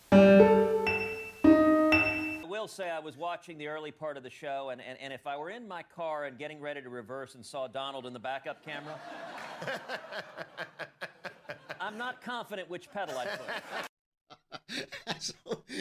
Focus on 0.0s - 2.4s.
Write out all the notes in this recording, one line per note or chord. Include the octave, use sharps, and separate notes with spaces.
G3
A4
E7
D#4
E7